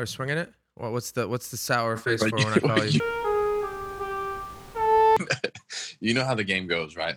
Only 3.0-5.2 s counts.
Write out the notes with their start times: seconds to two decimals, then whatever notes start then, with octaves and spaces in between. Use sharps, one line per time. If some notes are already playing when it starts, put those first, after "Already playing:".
Already playing: A#4
3.25 G#4
3.63 G4
4.00 G4
4.76 A4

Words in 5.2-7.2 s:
you, know, you know how the game goes, right?